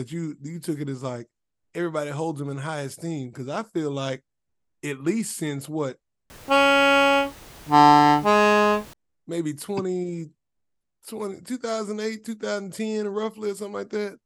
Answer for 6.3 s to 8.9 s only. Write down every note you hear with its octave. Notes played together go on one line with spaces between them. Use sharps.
C#4
D3
G#3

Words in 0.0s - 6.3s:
That you you took it as like everybody holds him in high esteem because I feel like at least since what